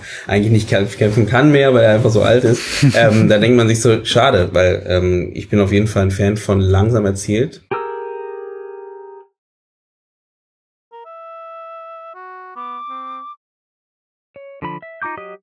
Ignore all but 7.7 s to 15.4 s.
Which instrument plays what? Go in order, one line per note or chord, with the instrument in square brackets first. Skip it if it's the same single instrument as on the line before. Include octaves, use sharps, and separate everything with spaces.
[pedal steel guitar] G4 G#4 A#4 E6
[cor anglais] A#4
E5
F#4
[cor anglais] B3 [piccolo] D6
[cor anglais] C4
[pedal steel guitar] C#5
D3 F3 B5
E5
D#4 F4 A#5 D6 G6
F#3 G4 D#5 D#6